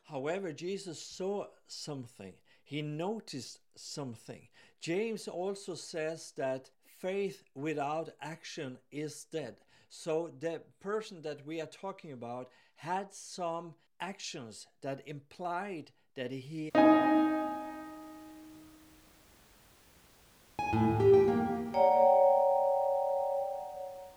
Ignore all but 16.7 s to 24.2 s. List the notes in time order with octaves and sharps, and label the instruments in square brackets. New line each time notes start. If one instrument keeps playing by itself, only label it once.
[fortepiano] D#4 G#5
[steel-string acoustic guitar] G#5
A2
D#2
G4
G5
A#3
[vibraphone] C#5 D5 F#5 G5 A#5